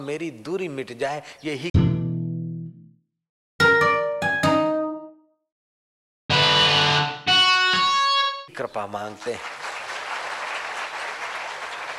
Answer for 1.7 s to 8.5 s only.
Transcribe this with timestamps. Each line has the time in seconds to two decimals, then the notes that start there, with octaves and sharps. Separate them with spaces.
1.74 B2 E3 A3 D4
3.60 A#4
3.81 D5
4.22 G#5
4.43 D#4
6.30 D3 B4
7.28 F#4
7.73 C#5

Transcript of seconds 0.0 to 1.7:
मेरी दूरी मिट जाए, यही